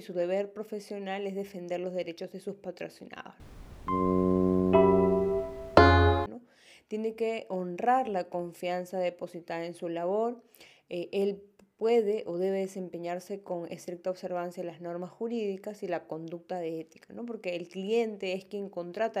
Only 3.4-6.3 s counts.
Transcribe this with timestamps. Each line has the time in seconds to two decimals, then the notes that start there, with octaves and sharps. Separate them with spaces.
3.88 F#2 C6
4.73 G4 E5 B5
5.77 F2 C#4 F4 G#4 F#6